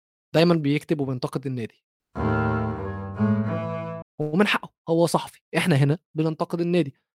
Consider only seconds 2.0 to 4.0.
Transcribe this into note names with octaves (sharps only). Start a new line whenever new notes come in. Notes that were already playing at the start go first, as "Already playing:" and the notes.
D#2 A2
G2
A2 G#3
E3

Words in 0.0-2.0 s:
دايما بيكتب وبينتقد النادي